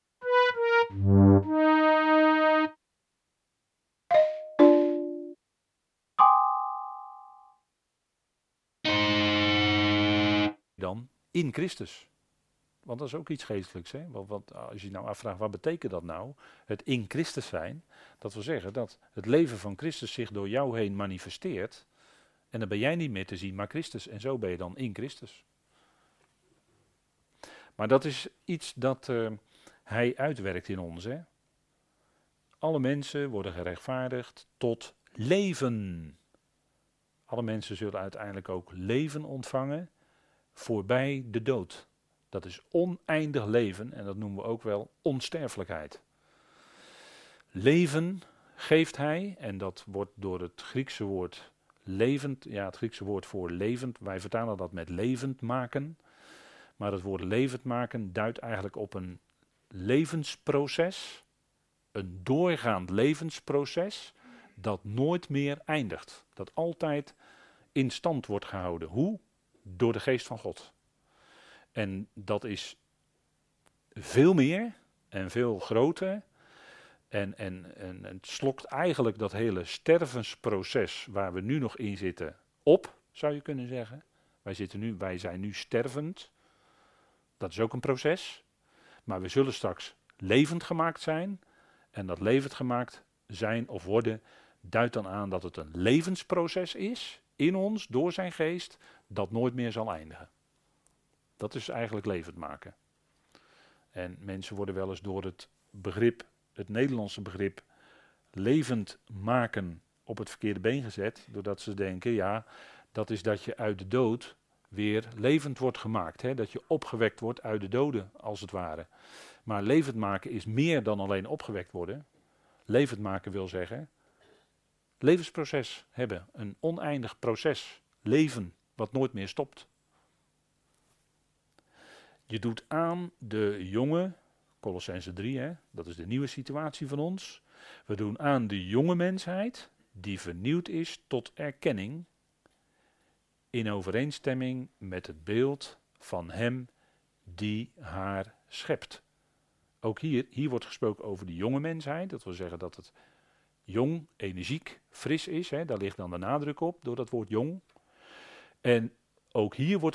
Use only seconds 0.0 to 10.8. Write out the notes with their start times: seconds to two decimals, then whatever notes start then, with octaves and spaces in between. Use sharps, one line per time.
0.23 B4
0.56 A#4
0.92 G2
1.45 D#4
4.11 D#5 F5
4.59 D4 F4 D5
6.19 G5 G#5 C6 D6 D#6
8.85 D#4 C5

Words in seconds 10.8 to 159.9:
dan in Christus. Want dat is ook iets geestelijks. Hè? Want, als je nou afvraagt, wat betekent dat nou? Het in Christus zijn. Dat wil zeggen dat het leven van Christus zich door jou heen manifesteert. En dan ben jij niet meer te zien, maar Christus. En zo ben je dan in Christus. Maar dat is iets dat uh, hij uitwerkt in ons. Hè? Alle mensen worden gerechtvaardigd tot leven. Alle mensen zullen uiteindelijk ook leven ontvangen voorbij de dood. Dat is oneindig leven en dat noemen we ook wel onsterfelijkheid. Leven geeft hij, en dat wordt door het Griekse woord levend, ja, het Griekse woord voor levend, wij vertalen dat met levend maken. Maar het woord levend maken duidt eigenlijk op een levensproces, een doorgaand levensproces, dat nooit meer eindigt. Dat altijd in stand wordt gehouden. Hoe? Door de geest van God. En dat is veel meer en veel groter. En, en, en, het slokt eigenlijk dat hele stervensproces waar we nu nog in zitten op, zou je kunnen zeggen. Wij, zitten nu, wij zijn nu stervend. Dat is ook een proces. Maar we zullen straks levend gemaakt zijn. En dat levend gemaakt zijn of worden duidt dan aan dat het een levensproces is in ons door zijn geest dat nooit meer zal eindigen. Dat is eigenlijk levend maken. En mensen worden wel eens door het begrip, het Nederlandse begrip, levend maken op het verkeerde been gezet. Doordat ze denken, ja, dat is dat je uit de dood weer levend wordt gemaakt. Hè? Dat je opgewekt wordt uit de doden, als het ware. Maar levend maken is meer dan alleen opgewekt worden. Levend maken wil zeggen levensproces hebben. Een oneindig proces. Leven wat nooit meer stopt. Je doet aan de jonge, Colossense 3, hè, dat is de nieuwe situatie van ons. We doen aan de jonge mensheid die vernieuwd is tot erkenning in overeenstemming met het beeld van Hem die haar schept. Ook hier, hier wordt gesproken over de jonge mensheid. Dat wil zeggen dat het jong, energiek, fris is. Hè, daar ligt dan de nadruk op door dat woord jong. En ook hier wordt